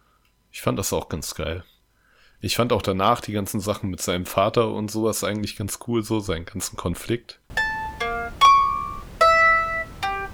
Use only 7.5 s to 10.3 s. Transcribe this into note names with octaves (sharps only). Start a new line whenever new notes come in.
A5
A#3
C#6 D6
E5
G4